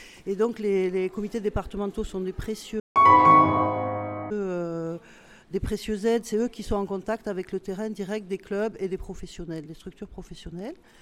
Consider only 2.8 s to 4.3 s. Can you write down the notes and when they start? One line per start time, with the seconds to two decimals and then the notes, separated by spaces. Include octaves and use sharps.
2.96 C#6
3.05 G#2 B5
3.25 D#3 C#6
3.44 G#2